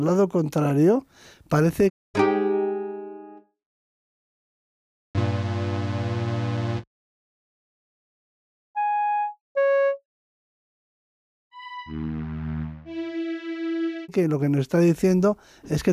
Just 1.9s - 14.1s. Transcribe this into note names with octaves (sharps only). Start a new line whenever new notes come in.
G#3 D#4 G4
G2 A#2
G#5
C#5
B5
D#2
E4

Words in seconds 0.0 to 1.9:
lado contrario, parece